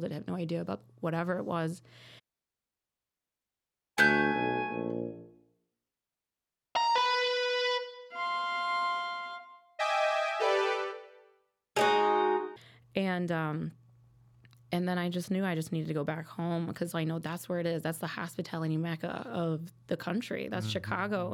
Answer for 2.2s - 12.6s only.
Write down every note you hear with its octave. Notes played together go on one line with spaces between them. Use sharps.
D2 A3 G#5 F#6 G6
B1
A#1
A#5
B4 B5
F5 C6
D#5 E5 G5 G#5 D6
G4 A4 B4 D5
G#3 D#4 F#4